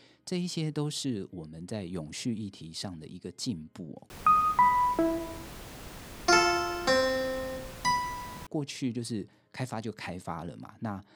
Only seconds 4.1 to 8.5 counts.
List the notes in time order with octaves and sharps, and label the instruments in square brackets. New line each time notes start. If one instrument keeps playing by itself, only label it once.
[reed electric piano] D#6
B5
E4
[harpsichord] F4 A4
C4
B5